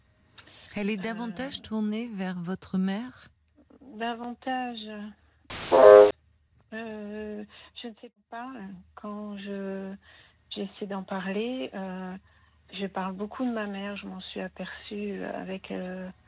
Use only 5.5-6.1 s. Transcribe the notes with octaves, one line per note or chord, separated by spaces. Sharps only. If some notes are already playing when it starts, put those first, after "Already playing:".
F2
C3
G#2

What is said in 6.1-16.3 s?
euh, je ne sais pas, quand je j'essaie d'en parler, euh, je parle beaucoup de ma mère, je m'en suis aperçue avec